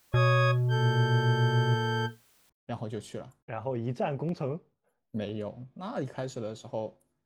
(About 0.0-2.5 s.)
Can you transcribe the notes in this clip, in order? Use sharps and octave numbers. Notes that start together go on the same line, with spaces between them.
B2 C#5 D#6 G#6
A#2 A4 G6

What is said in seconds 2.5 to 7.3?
然后就去了。然后一战功成？没有，那一开始的时候。